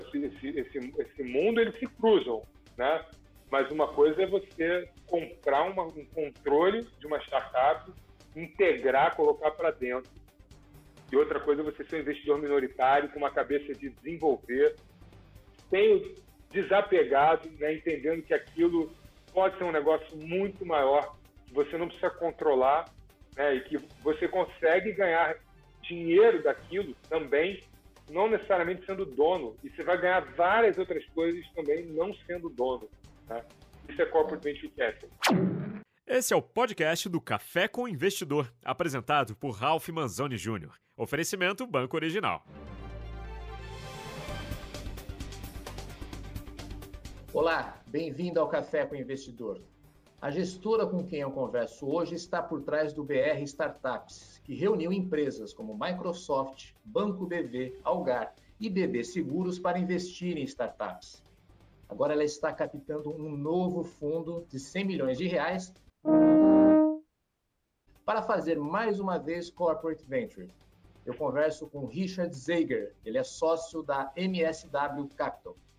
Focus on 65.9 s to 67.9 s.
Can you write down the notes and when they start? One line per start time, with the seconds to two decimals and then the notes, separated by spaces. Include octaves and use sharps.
66.07 D3 F3 A#3 D#4
66.39 A#2 G3 C4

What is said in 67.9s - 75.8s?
para fazer mais uma vez corporate venture. Eu converso com Richard Zeiger, ele é sócio da MSW Capital.